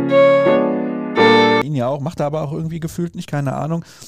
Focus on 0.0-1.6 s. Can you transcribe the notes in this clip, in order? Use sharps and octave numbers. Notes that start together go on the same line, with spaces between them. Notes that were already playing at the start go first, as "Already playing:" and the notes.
Already playing: C#3 F3 A#3 C#4
C#5
F3 G#3 B3 D4
A#2 G3 A#3 D4 A4